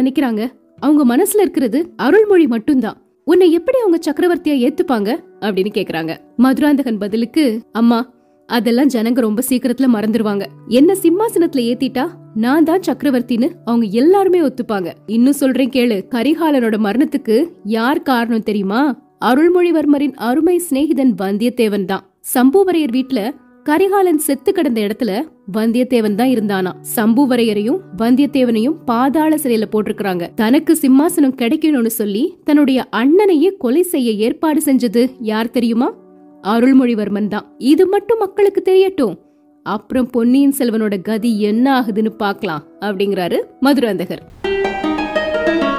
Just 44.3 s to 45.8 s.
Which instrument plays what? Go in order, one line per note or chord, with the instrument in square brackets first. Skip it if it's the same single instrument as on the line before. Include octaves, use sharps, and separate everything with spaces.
[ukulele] G4
G5
D#4
G#5
D#5
A#4
E4
C#4